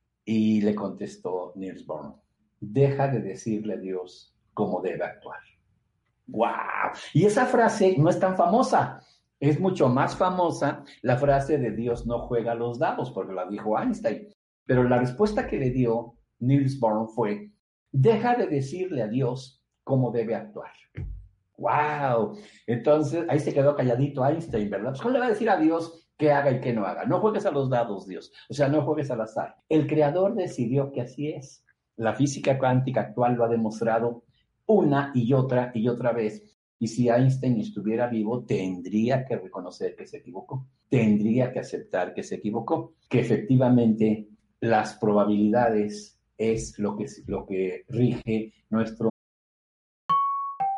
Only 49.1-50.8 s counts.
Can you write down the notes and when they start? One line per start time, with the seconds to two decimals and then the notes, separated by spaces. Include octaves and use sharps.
50.09 C#6
50.60 G5